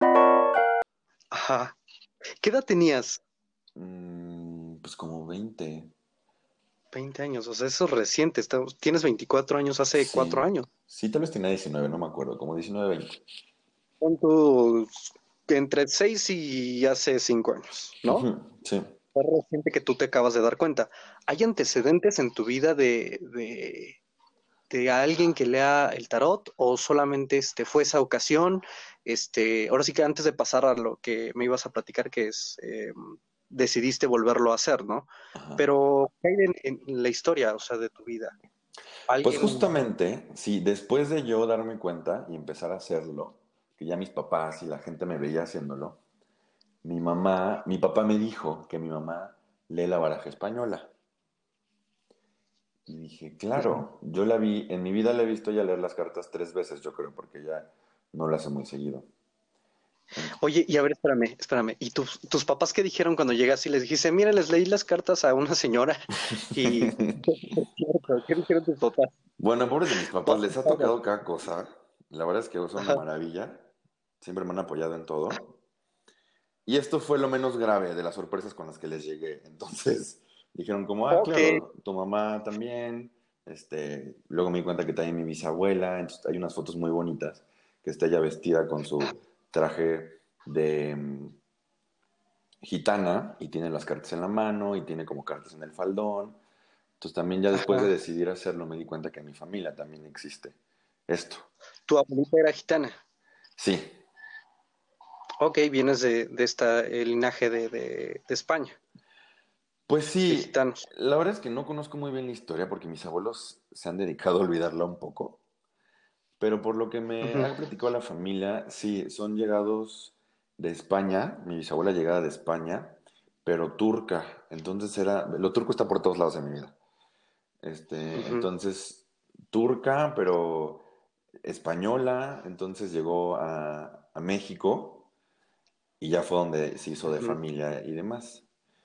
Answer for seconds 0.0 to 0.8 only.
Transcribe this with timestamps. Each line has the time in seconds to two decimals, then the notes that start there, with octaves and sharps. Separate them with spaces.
0.01 C4 F4 D5 D#5 F#5 B5
0.15 A#4 C#5 D5 A5 C#6
0.54 A#4 F5 G5 F#6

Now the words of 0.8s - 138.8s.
Ajá. ¿Qué edad tenías? Mm, pues como 20. 20 años, o sea, eso es reciente. estamos- tienes 24 años hace Sí. 4 años. Sí, tal vez tenía 19, no me acuerdo, como 19, 20. Pon tú entre 6 y hace 5 años, ¿no? Sí. Es reciente que tú te acabas de dar cuenta. ¿Hay antecedentes en tu vida de, de, de alguien que lea el tarot o solamente este, fue esa ocasión? Este, ahora sí que antes de pasar a lo que me ibas a platicar, que es eh, decidiste volverlo a hacer, ¿no? Ajá. Pero ¿qué hay en, en la historia, o sea, de tu vida? Pues ¿Alguien- justamente, sí, después de yo darme cuenta y empezar a hacerlo, que ya mis papás y la gente me veía haciéndolo, mi mamá, mi papá me dijo que mi mamá lee la baraja española. Y dije, claro, yo la vi, en mi vida la he visto ya leer las cartas tres veces, yo creo, porque ya no la hace muy seguido. Oye, y a ver, espérame, espérame. ¿Y tus, tus papás qué dijeron cuando llegas y les dijiste, mira, les leí las cartas a una señora? Y ¿qué dijeron tus papás? Bueno, pobres de mis papás, les ha tocado cada cosa. La verdad es que son una maravilla. Siempre me han apoyado en todo. Y esto fue lo menos grave de las sorpresas con las que les llegué. Entonces, dijeron como, ah, claro, tu mamá también. Este, luego me di cuenta que también mi bisabuela. Entonces, hay unas fotos muy bonitas que está ella vestida con su traje de mm, gitana y tiene las cartas en la mano y tiene como cartas en el faldón. Entonces también ya después Ajá. de decidir hacerlo me di cuenta que en mi familia también existe esto. Tu abuelita era gitana. Sí, Ok, vienes de, de esta el linaje de, de- de España, pues sí, la verdad es que no conozco muy bien la historia porque mis abuelos se han dedicado a olvidarla un poco, pero por lo que me Ujú. ha platicado la familia, sí, son llegados de España, mi bisabuela llegada de España, pero turca, entonces era, lo turco está por todos lados en mi vida. Este, entonces, turca, pero española, entonces llegó a, a México y ya fue donde se hizo de familia y demás.